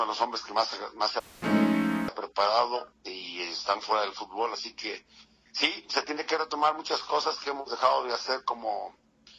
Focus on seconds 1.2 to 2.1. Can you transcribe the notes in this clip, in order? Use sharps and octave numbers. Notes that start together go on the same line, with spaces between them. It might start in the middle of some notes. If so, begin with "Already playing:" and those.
F3 G#3 A3 C#4 D#4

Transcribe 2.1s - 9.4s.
ha preparado y están fuera del fútbol, así que sí, se tiene que retomar muchas cosas que hemos dejado de hacer como,